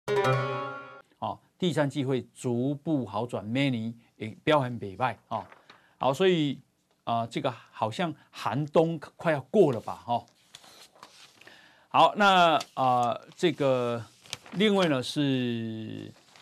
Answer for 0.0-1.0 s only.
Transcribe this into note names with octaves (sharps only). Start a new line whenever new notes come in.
G#3
G3
C3
C#4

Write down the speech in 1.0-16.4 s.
啊，第三季会逐步好转，明年也表现不坏啊，好，所以啊、这个好像寒冬快要过了吧，哈，好，那啊、这个另外呢是